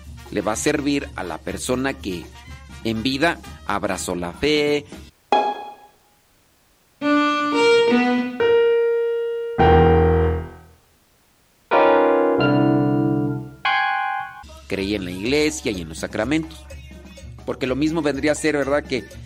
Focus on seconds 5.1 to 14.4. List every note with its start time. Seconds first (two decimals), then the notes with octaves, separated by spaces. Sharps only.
5.32 G#5
7.03 D4
7.55 A#4
7.91 B3
8.40 A#4
9.58 E1 E2 A#4 G5
11.71 C#4 D#4 F4 G4 A#4 B4
12.38 C2 D3 E4 F6
13.65 G5 G#5 C6 C#6 F#6 G6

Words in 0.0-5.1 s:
le va a servir a la persona que en vida abrazó la fe,